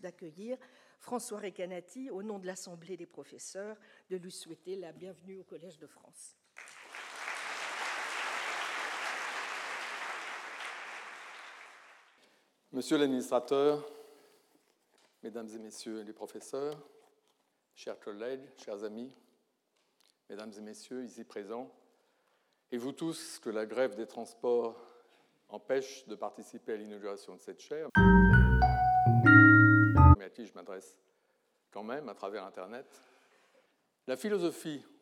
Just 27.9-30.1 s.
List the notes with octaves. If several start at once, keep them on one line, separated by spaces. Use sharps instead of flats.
A1 G#2 F#3 A#5 G6
B1 B2 F#6
F#5
A#2
A2 C#4 D#4 F6 A#6
E2 G2 C3 D4 A5 D#6